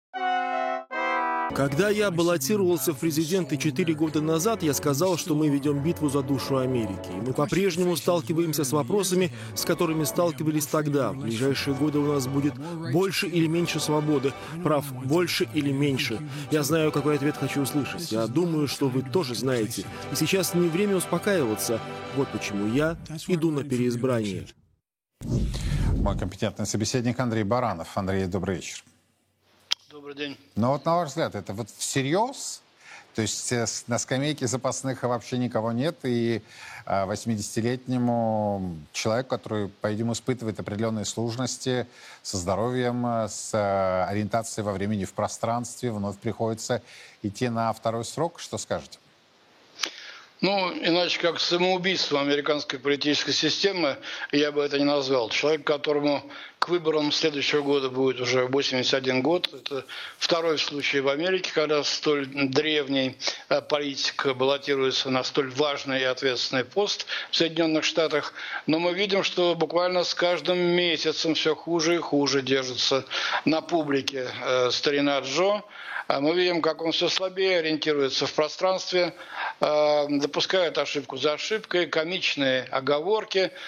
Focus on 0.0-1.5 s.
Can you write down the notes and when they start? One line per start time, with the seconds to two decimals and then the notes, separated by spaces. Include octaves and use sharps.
0.14 C4 F#4 F#5
0.53 E5
0.91 B3 E4 G4 C5